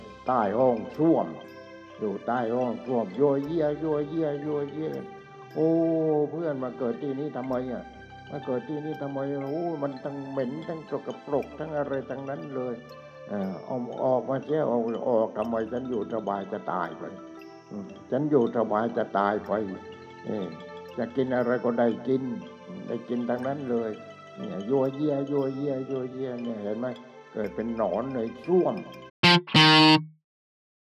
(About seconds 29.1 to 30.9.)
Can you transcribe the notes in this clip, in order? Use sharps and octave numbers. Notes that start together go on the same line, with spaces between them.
F3
D#3